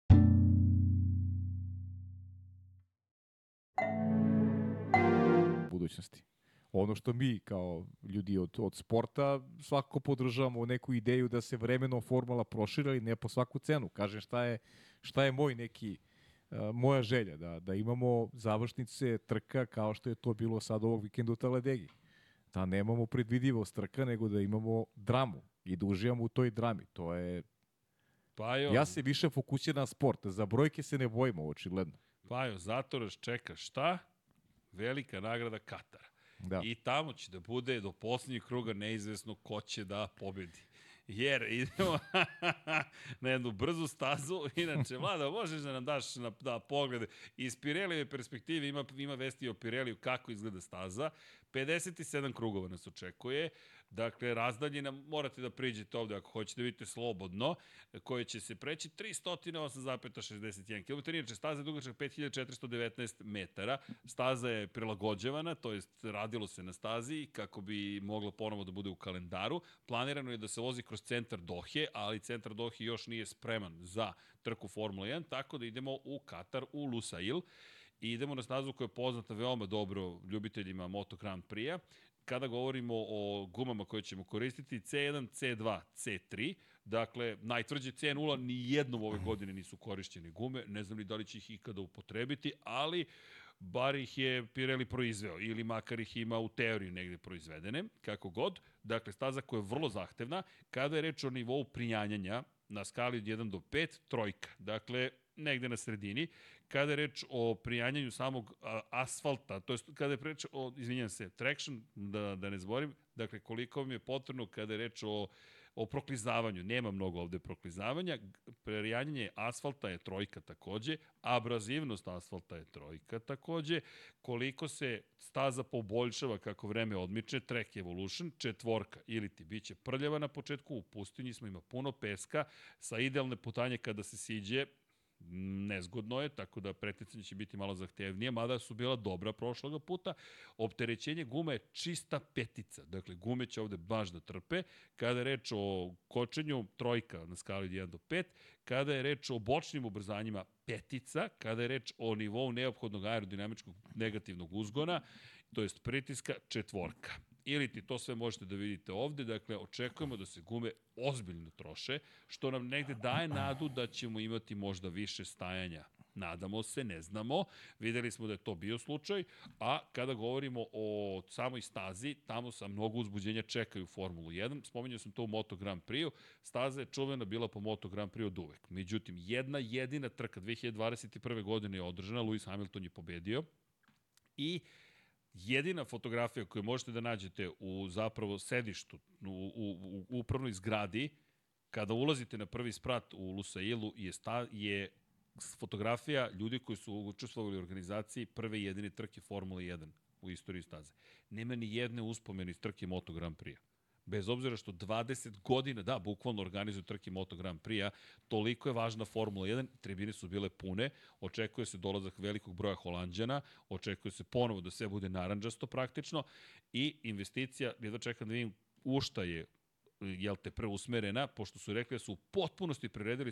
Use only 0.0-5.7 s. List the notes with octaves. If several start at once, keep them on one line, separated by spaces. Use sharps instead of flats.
F#2 B2 A3 D4
G#2 C#3 E3 A3 E5 F#5
G2 E3 F3 A#3 F4 G4 F#5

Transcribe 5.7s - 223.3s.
budućnosti. Ono što mi kao ljudi od, od sporta svakako podržavamo neku ideju da se vremenom formula prošira i ne po svaku cenu. Kažem šta je, šta je moj neki uh, moja želja, da, da imamo završnice trka kao što je to bilo sad ovog vikenda u Taladegi da nemamo predvidivost trka, nego da imamo dramu i da uživamo u toj drami. To je... Pa jo. Ja se više fokusiram na sport. Za brojke se ne bojimo, očigledno. Pa jo, zato nas čeka šta? Velika nagrada Katara. Da. I tamo će da bude do poslednjeg kruga neizvesno ko će da pobedi jer idemo na jednu brzu stazu. Inače, Vlada, možeš da nam daš na, da poglede. Iz Pirelijeve perspektive ima, ima vesti o Pireliju kako izgleda staza. 57 krugova nas očekuje. Dakle, razdaljina, morate da priđete ovde ako hoćete da vidite slobodno, koje će se preći 308,61 km. Inače, staza je dugačak 5419 metara. Staza je prilagođavana, to jest radilo se na stazi kako bi moglo ponovo da bude u kalendaru. Planirano je da se vozi kroz centar Dohe, ali centar Dohe još nije spreman za trku Formula 1, tako da idemo u Katar, u Lusail. I idemo na stazu koja je poznata veoma dobro ljubiteljima Moto Grand Prix-a kada govorimo o gumama koje ćemo koristiti, C1, C2, C3, dakle, najtvrđe C0, ni jednom ove godine nisu korišćene gume, ne znam ni da li će ih ikada upotrebiti, ali bar ih je Pirelli proizveo ili makar ih ima u teoriji negde proizvedene, kako god. Dakle, staza koja je vrlo zahtevna. Kada je reč o nivou prijanjanja na skali od 1 do 5, trojka. Dakle, negde na sredini. Kada je reč o prijanjanju samog asfalta, to je kada je reč o, izvinjam se, traction, da, da ne zborim, dakle koliko vam je potrebno kada je reč o, o proklizavanju, nema mnogo ovde proklizavanja, prijanjanje asfalta je trojka takođe, abrazivnost asfalta je trojka takođe, koliko se staza poboljšava kako vreme odmiče, track evolution, četvorka, ili ti biće prljava na početku, u pustinji smo, ima puno peska, sa idealne putanje kada se siđe, nezgodno je, tako da preticanje će biti malo zahtevnije, mada su bila dobra prošloga puta. Opterećenje gume je čista petica, dakle gume će ovde baš da trpe. Kada je reč o kočenju, trojka na skali od 1 do 5. Kada je reč o bočnim ubrzanjima, petica. Kada je reč o nivou neophodnog aerodinamičkog negativnog uzgona, to jest pritiska, četvorka ili ti to sve možete da vidite ovde, dakle, očekujemo da se gume ozbiljno troše, što nam negde daje nadu da ćemo imati možda više stajanja. Nadamo se, ne znamo. Videli smo da je to bio slučaj, a kada govorimo o samoj stazi, tamo sa mnogo uzbuđenja čekaju Formulu 1. Spomenuo sam to u Moto Grand Prix-u. Staza je čuvena bila po Moto Grand Prix od uvek. Međutim, jedna jedina trka 2021. godine je održana, Lewis Hamilton je pobedio i jedina fotografija koju možete da nađete u zapravo sedištu, u, u, u upravnoj zgradi, kada ulazite na prvi sprat u Lusailu je, sta, je fotografija ljudi koji su učestvovali u organizaciji prve jedine trke Formule 1 u istoriji staze. Nema ni jedne uspomene iz trke Moto Grand Prix-a bez obzira što 20 godina, da, bukvalno organizuju trke Moto Grand Prix-a, toliko je važna Formula 1, tribine su bile pune, očekuje se dolazak velikog broja Holandjana, očekuje se ponovo da sve bude naranđasto praktično i investicija, jedva čekam da vidim u šta je jel te preusmerena, pošto su rekli da su u potpunosti priredili